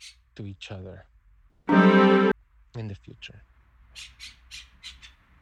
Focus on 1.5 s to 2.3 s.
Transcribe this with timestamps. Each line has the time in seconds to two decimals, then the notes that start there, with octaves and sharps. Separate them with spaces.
1.69 F#3 G3 C4 D4 A4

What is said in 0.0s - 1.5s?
to each other